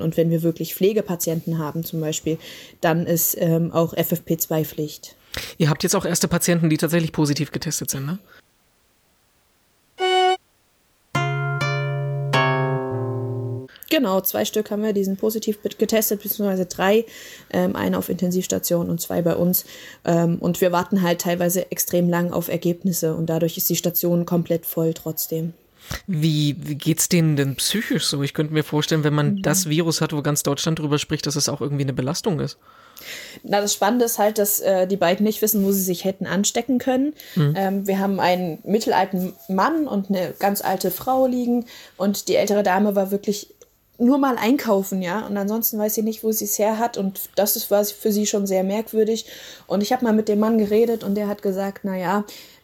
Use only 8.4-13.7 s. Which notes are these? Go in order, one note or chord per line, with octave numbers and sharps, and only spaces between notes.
F#4 F#5
C#3 F4
C#3 D5
C3 C#5
A#2